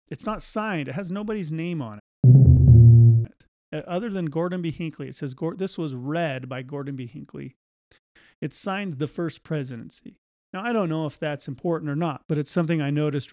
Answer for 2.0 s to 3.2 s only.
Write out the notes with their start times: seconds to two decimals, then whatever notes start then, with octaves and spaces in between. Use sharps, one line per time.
2.24 B2
2.35 C3
2.46 E2
2.57 E2
2.68 A#2